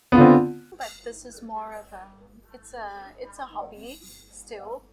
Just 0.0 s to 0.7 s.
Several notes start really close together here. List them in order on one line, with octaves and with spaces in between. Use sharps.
B3 F4 D3 C4